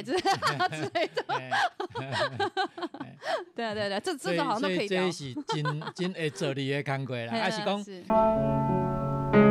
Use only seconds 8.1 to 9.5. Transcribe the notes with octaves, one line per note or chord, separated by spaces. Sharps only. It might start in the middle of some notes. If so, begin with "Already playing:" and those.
Already playing: F#3 A3
C#3
F#3
C#3
C#3 G#3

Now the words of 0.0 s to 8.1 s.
之类的。对啊，对对，这这种好像都可以。这是真 真会做你的工作啦，还是讲